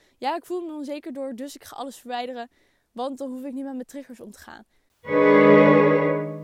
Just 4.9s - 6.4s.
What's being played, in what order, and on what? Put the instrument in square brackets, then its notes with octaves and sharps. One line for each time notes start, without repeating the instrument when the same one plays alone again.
[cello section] D#3 G#3 D4 G#4 B4 C#5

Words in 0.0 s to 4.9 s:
ja, ik voel me onzeker door, dus ik ga alles verwijderen, want dan hoef ik niet met mijn triggers om te gaan.